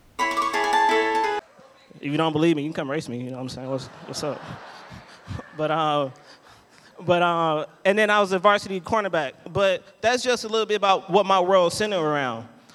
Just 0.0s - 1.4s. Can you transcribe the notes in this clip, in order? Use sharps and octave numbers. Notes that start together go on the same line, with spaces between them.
E4 G#4 C#5 B5
C#6
D6
C#6
E4 G#4 C#5 A5
G#5
A5
E4 A4 C#5
A5
G#4 B4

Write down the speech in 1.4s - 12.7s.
if you don't believe me, you can come race me. You know what I'm saying? What's, what's up? But, uh, but uh, and then I was a varsity cornerback. But that's just a little bit about what my world centered around.